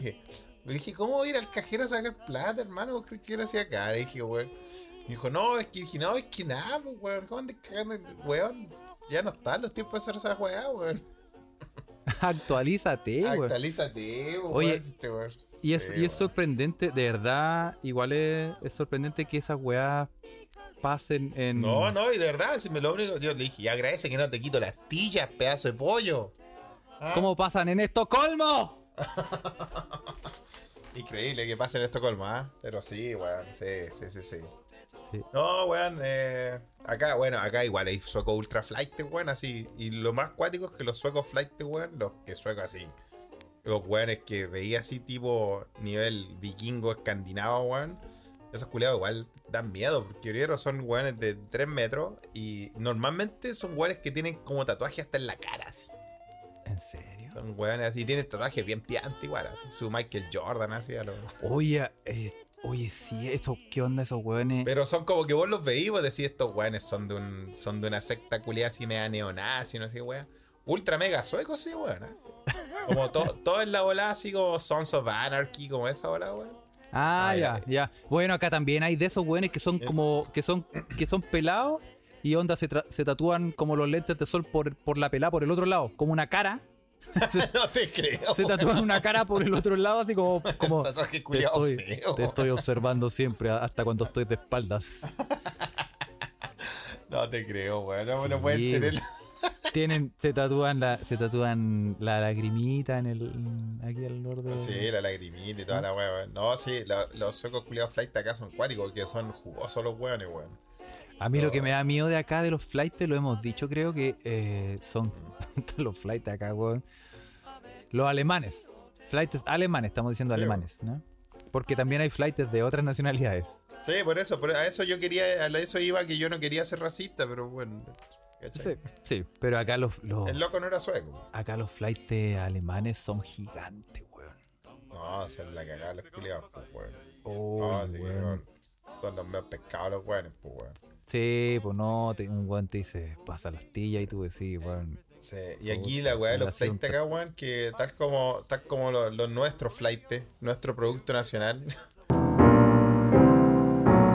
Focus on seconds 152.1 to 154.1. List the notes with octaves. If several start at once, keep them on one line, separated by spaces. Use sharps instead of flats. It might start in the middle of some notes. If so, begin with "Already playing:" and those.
Already playing: E1 D2 C3 E3
B1 A#2 G3 A#3 D4
D2 C3 E3 G3 C4
B1 A#2 F#3 A3 C#4